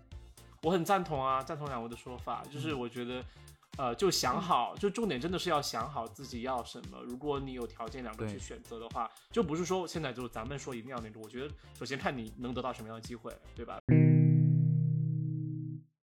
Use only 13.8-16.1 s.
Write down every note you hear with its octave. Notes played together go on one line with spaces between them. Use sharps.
B2 D#3